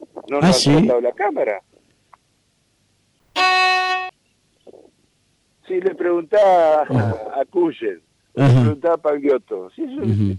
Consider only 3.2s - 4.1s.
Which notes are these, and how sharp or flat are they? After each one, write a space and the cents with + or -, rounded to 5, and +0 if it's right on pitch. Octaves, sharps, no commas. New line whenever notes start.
F#4 +0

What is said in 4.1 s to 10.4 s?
Si le preguntaba a, a Cuyen, le preguntaba a Pagliotto, si eso,